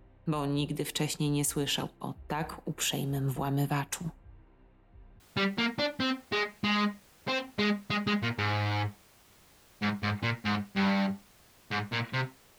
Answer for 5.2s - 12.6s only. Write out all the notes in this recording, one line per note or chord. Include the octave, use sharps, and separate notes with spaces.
G3
A#3
D4
C4
G#3
G#3
C4
G#3
G#3
G#3
A#2
G#2
G#2
G#2
A#2
G#2
G2
G#2
A#2
C3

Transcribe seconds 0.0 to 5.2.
bo nigdy wcześniej nie słyszał o tak uprzejmym włamywaczu.